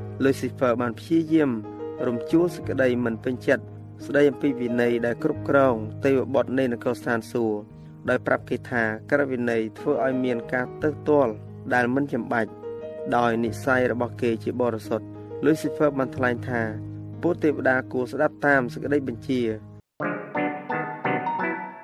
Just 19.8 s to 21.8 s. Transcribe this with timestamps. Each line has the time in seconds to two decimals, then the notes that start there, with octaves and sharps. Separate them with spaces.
20.00 D3 F3 G#3
20.35 D3 F#3 B3 D4
20.69 D#3 G#3 B3 A5
21.04 C3 D#3 F#3 B3 D4
21.26 A#5
21.39 F#3 B3 E4 A5